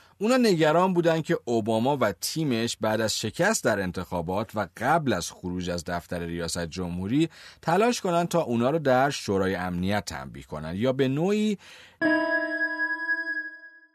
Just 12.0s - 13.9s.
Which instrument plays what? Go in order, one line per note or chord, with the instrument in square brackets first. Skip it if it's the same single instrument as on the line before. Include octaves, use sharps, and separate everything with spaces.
[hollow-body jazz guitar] D#4 E4 [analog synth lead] G#6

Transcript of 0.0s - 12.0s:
اونا نگران بودند که اوباما و تیمش بعد از شکست در انتخابات و قبل از خروج از دفتر ریاست جمهوری تلاش کنند تا اونا رو در شورای امنیت تنبیه کنند یا به نوعی